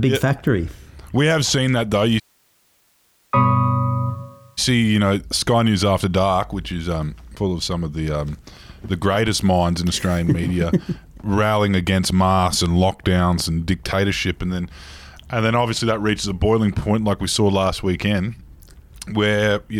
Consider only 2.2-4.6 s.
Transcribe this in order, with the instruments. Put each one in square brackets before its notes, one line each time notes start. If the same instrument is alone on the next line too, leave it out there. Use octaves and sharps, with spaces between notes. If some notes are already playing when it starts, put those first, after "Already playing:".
[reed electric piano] G2 B2 C#5 B5 C#6 D#6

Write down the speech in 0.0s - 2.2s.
big factory. We have seen that though. You